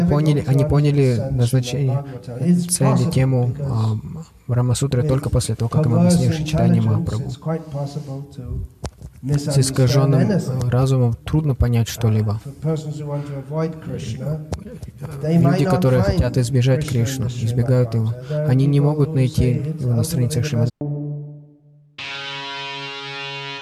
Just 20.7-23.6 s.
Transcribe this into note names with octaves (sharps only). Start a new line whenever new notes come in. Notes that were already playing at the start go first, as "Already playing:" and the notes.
D3
C#3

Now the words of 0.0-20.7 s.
поняли, они поняли назначение, цели, тему а, Брамасутры только после того, как им объяснили читание Махапрабху. С искаженным разумом трудно понять что-либо. Люди, которые хотят избежать Кришну, избегают его, они не могут найти его на страницах Шримад